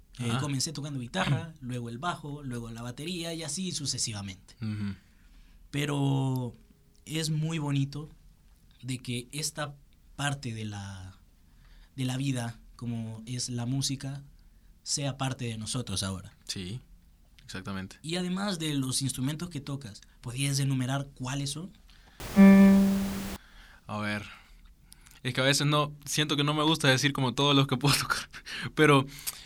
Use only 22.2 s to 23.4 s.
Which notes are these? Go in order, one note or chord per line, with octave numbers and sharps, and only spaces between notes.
G3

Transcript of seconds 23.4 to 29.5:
A ver. Es que a veces no, siento que no me gusta decir como todos los que puedo tocar, pero